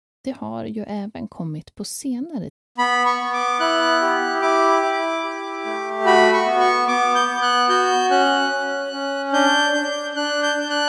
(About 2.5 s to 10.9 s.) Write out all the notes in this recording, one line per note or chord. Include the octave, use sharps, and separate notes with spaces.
B3 B5
C#6
B3
D6
E4 F#6
G4
E4 D6
E4
G4
A3
F#4 B5
C#6
B3
C#6
B3 D6
G6
B3
F#6
F#4 G6
C#4 F#6
C#4
C#4
D4 G6
D4
D4 F#6
G6
D4
F#6